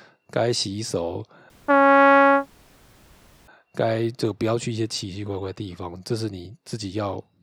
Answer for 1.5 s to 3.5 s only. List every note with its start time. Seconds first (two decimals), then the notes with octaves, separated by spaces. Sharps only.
1.70 C#4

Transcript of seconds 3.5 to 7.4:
该就不要去一些奇奇怪怪的地方，这是你自己要